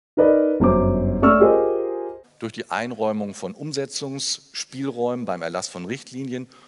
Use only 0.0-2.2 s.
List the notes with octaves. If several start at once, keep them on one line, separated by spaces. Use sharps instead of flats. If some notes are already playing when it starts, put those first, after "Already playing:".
D#4 A#4 B4 D5 D#5
G1 F#2 C5 D6
A3 C#4 D5 C#6 E6 F6
F4 G4 G#4 A#4 C5 D#5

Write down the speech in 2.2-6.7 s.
durch die Einräumung von Umsetzungsspielräumen beim Erlass von Richtlinien